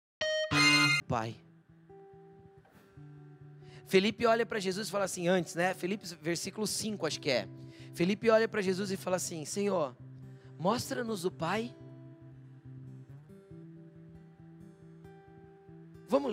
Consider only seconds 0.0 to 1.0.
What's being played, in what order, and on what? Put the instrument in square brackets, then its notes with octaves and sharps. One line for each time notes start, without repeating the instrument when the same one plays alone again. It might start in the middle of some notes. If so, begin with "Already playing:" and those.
[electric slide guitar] D#5
[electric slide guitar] D3 [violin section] D#6 F6 C7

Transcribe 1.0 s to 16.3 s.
Pai. Felipe olha para Jesus e fala assim, antes, né? Felipe, versículo 5, acho que é. Felipe olha para Jesus e fala assim: Senhor, mostra-nos o Pai. Vamos